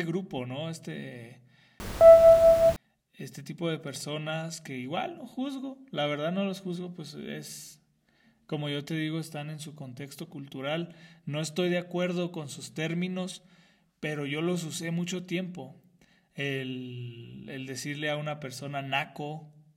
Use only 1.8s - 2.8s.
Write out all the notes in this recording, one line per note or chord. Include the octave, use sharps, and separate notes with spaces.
E5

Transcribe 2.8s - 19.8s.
este tipo de personas que igual no juzgo, la verdad no los juzgo, pues es, como yo te digo, están en su contexto cultural, no estoy de acuerdo con sus términos, pero yo los usé mucho tiempo. El, el decirle a una persona naco,